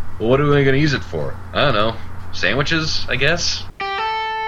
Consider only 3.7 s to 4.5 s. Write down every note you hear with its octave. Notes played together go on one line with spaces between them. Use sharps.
G4
A4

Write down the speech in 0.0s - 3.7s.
well, what are we going to use it for? I don't know. Sandwiches, I guess.